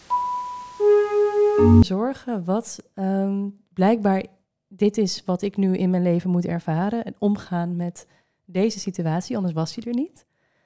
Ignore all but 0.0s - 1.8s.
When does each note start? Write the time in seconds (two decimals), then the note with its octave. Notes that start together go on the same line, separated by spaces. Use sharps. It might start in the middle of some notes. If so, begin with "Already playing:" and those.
0.10 B5
0.80 G#4
1.58 F#2 A#3 D4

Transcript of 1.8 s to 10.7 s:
zorgen? Wat ehm, blijkbaar dit is wat ik nu in mijn leven moet ervaren en omgaan met deze situatie, anders was hij er niet.